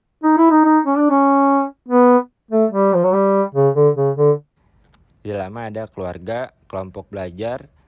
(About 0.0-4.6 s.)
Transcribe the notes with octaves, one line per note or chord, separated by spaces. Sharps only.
D#4
E4
D#4
D#4
C#4
D4
C#4
B3
A3
G3
F3
F#3
G3
C#3
D3
C#3
D3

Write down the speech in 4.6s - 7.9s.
Di dalamnya ada keluarga, kelompok belajar,